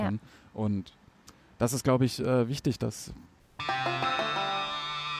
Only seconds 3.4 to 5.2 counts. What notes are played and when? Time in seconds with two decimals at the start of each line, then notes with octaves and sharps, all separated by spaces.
3.60 D3
3.69 C3 G4
3.86 F4
4.02 D3 C4
4.19 A3
4.36 G3